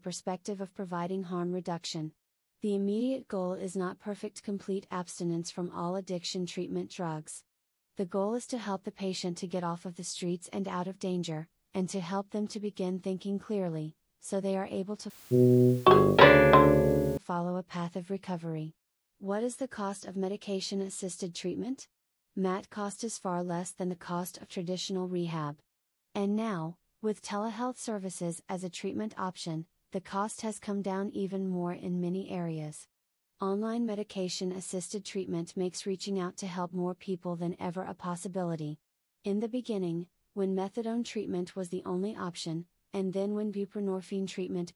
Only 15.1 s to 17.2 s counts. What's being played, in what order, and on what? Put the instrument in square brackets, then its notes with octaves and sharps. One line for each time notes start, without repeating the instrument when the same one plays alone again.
[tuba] B2
[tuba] G1 [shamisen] F#4 G#4
[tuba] D2 [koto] C#3 D4 [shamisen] A#4 B4
[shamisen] D3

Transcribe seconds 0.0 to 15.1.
perspective of providing harm reduction. The immediate goal is not perfect complete abstinence from all addiction treatment drugs. The goal is to help the patient to get off of the streets and out of danger, and to help them to begin thinking clearly, so they are able to